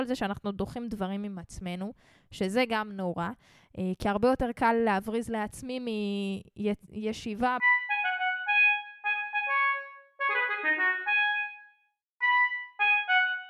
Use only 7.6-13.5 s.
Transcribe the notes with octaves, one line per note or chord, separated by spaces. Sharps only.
B5
G#5
F#5
F#5
G#5
G#5
G#5
C#5
C#5
G#4
B4
G#4
D#4
F#4
G#5
B5
G#5
F#5